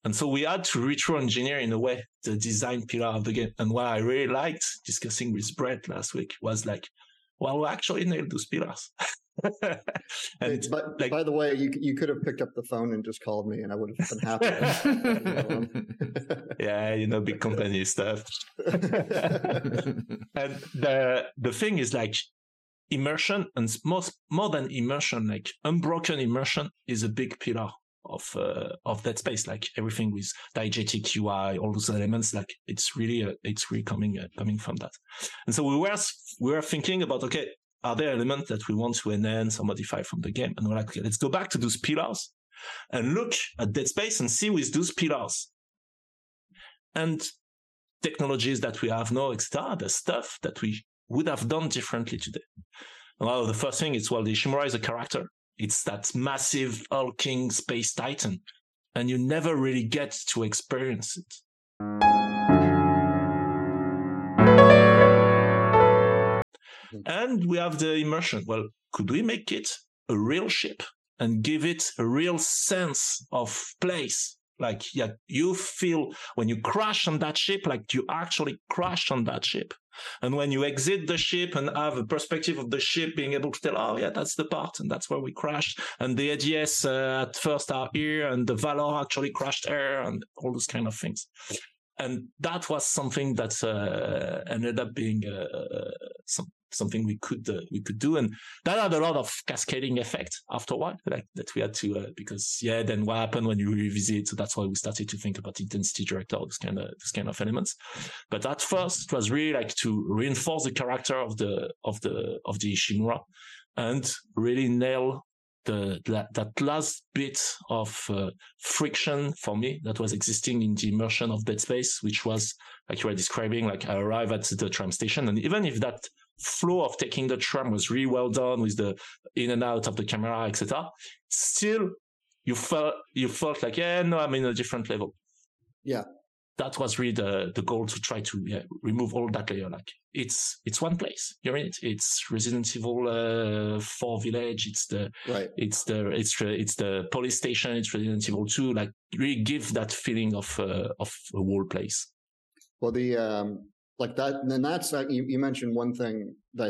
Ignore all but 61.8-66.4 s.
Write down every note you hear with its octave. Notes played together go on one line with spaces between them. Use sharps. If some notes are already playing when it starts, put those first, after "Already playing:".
Already playing: G#2
G#5
F#2 D3 F3
A2 F#3 A3
B4
C#5
D5
B4
C#5
A4
B4